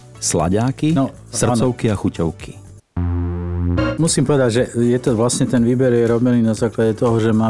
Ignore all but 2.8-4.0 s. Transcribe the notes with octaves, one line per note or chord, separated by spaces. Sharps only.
F2
B1 A#2 D#4 C5 C#5 F6